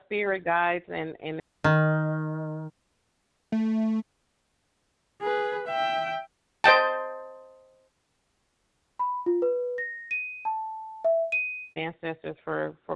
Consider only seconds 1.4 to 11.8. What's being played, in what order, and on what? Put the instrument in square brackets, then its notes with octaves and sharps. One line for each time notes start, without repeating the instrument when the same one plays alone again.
[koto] D#3
[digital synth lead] A3
[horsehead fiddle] G#4 B4
E5 G5
[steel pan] C5 D#5 G5 A5
[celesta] B5
F4
B4
A#6
D#7
A5
E5
D#7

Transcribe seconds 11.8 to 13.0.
ancestors for, for